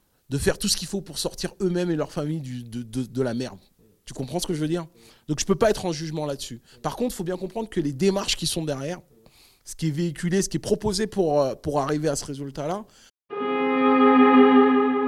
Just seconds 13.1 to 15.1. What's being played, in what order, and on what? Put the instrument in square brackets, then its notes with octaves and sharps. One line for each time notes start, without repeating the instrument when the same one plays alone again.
[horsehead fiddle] C4 G#4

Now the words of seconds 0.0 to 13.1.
de faire tout ce qu'il faut pour sortir eux-mêmes et leur famille de, la merde. Tu comprends ce que je veux dire? Donc je peux pas être en jugement là-dessus. Par contre, il faut bien comprendre que les démarches qui sont derrière, ce qui est véhiculé, ce qui est proposé pour, euh, pour arriver à ce résultat-là,